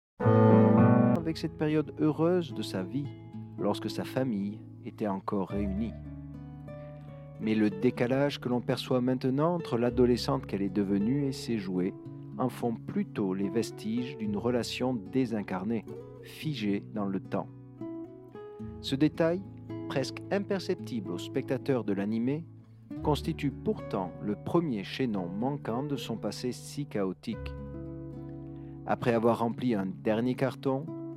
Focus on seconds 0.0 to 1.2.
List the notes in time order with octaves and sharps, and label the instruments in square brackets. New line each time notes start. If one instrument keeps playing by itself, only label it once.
[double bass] A2 [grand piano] B3
[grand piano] G3
B2